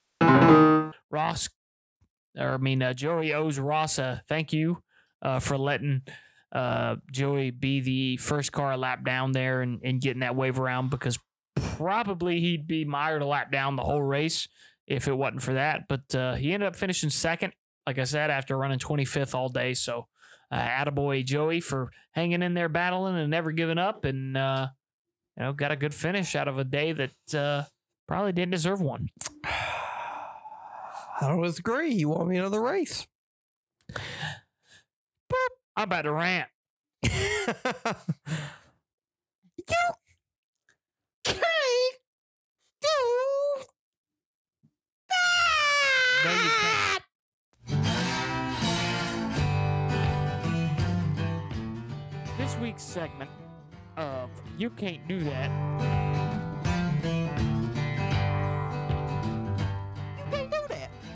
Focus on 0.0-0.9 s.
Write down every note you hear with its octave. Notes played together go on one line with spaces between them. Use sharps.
E3
C3
F#2
E3
D#3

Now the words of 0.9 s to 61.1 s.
Ross, or I mean, uh, Joey owes Ross a thank you uh, for letting uh, Joey be the first car lap down there and, and getting that wave around because probably he'd be mired a lap down the whole race if it wasn't for that. But uh, he ended up finishing second, like I said, after running 25th all day. So, uh, attaboy Joey for hanging in there, battling and never giving up, and uh, you know got a good finish out of a day that uh, probably didn't deserve one. I don't disagree. You want me another race? I'm about to rant. you can't do No, you can't. This week's segment of You Can't Do That You can't do that.